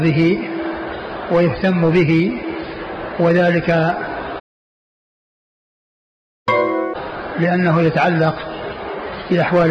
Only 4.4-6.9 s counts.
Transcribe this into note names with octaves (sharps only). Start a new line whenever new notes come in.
E4 F#4 B4 C5 B5 C#6